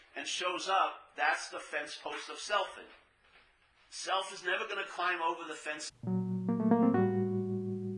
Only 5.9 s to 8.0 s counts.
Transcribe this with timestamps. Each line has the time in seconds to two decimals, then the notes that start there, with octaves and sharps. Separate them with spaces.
6.03 A#2 F#3
6.49 A#3
6.60 A3
6.71 A#3
6.83 C4
6.94 A2 G3 F#4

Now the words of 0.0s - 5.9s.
and shows up, that's the fence post of selfing. Self is never going to climb over the fence